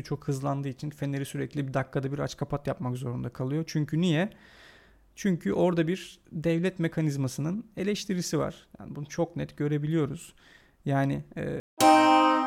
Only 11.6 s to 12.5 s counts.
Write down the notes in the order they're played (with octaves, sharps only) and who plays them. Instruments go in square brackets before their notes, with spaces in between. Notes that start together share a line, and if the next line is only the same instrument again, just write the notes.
[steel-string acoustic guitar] C4 [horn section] D#4 [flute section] G5